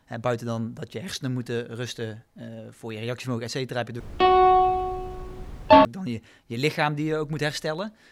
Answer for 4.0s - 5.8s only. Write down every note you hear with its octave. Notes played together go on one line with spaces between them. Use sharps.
F#4
C2 C#4 D#5 A5